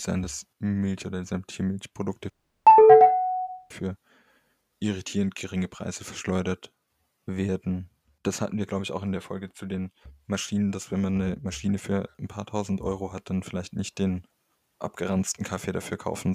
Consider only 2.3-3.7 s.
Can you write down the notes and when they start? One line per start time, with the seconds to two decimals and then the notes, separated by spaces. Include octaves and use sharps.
2.67 A5
2.78 A4
2.89 F#5
3.01 F#5